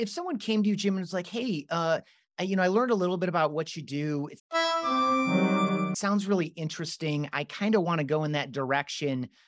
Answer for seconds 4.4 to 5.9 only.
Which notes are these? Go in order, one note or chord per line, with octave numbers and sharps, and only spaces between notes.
E4 E5
C4 D6
D#3 F#3 G3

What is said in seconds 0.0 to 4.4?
if someone came to you, Jim, and was like, "Hey, uh, you know, I learned a little bit about what you do. It